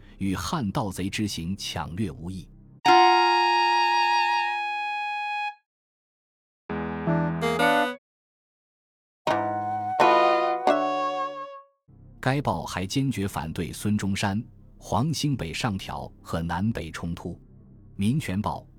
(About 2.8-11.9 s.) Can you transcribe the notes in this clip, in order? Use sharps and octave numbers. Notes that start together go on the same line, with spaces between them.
F4 F#5 G#5 A#5
E2 G#3
E3 D4
A#3 G#4
B3 D4 C#5 F5 C#7
F2 G#2 E3 D#4 F#5
E3 A3 F4 F#4 A4 B4 D#5
D3 D4 C#5 E5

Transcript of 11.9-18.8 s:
该报还坚决反对孙中山、黄兴北上条和南北冲突。《民权报》。